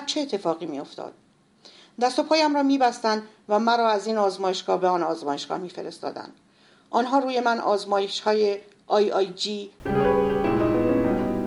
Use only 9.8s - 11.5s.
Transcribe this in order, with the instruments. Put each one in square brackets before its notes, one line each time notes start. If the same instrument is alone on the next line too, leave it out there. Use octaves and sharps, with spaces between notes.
[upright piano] C#3 G3 G4
G#4
C#5
B4
G4
A#2 G#3 E4
D#4
B3
C#4
B2 G3 D#4
E4